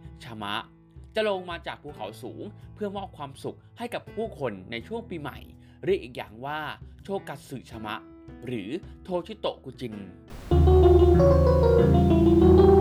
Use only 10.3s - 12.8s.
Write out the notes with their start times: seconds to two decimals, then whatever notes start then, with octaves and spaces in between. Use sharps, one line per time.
10.51 D#2 C#3 E3 F4
10.67 F#4
10.83 F4
10.99 F4
11.14 D#2 C#3 E3 C#5
11.31 C5
11.47 B4
11.63 A#4
11.78 E2 C#3 E3 G3 F4
11.94 F4
12.10 E4
12.26 F4
12.41 E2 C#3 E3 G3 F#4
12.58 G4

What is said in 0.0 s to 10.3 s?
ชามะจะลงมาจากภูเขาสูงเพื่อมอบความสุขให้กับผู้คนในช่วงปีใหม่เรียกอีกอย่างว่าโชกัตสึชามะหรือโทชิโตะกุจิน